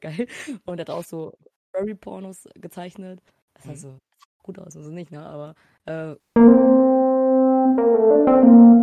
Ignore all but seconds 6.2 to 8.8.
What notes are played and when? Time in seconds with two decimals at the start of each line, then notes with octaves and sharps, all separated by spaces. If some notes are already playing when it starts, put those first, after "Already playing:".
6.36 A#3
6.48 C4
7.78 A#3
7.94 A3
8.11 D4
8.27 C4
8.43 A#3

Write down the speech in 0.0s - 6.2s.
geil. Und der hat auch so Furry-Pornos gezeichnet. Das sah Mhm. so gut aus, also nicht, ne? Aber äh,